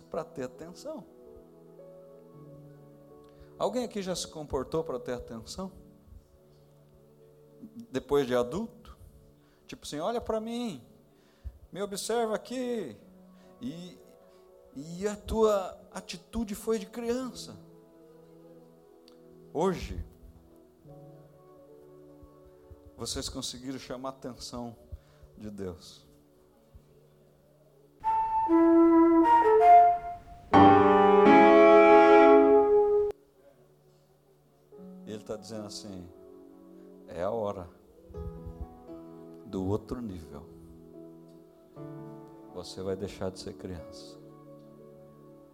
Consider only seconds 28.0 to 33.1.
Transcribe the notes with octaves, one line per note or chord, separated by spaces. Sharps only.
A5
E4
A#5
A4
F5
G2 G3 G#4 G5 C#6
G#3 C#4 E4